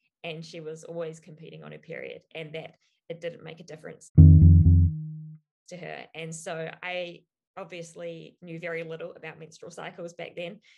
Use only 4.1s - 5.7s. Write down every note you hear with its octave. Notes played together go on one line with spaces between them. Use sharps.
F2 D#3
F2
F2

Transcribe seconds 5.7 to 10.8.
to her. And so I obviously knew very little about menstrual cycles back then.